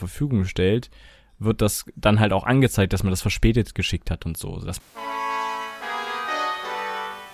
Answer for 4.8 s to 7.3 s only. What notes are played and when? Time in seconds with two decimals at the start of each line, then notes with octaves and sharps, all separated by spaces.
4.97 A3 C#4 B5
5.81 A#3 B3 G4 G#4
6.28 D4 F#4 C#5 D#5
6.63 G3 B3 F#4 G4 A4 B4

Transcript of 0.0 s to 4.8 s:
Verfügung stellt, wird das dann halt auch angezeigt, dass man das verspätet geschickt hat und so, dass